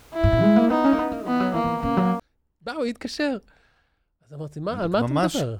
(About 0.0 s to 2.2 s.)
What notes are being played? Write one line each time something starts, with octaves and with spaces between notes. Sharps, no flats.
E4
G#2
A#2
G#3
A#3
B3 D#4
C#4
A#3
B3
A#3
E3 B3
F#3
E3 A#3
E3
C#3 A#3
F#3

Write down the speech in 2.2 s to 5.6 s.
באו, התקשר. אז אמרתי, מה, על מה אתה ממש מדבר?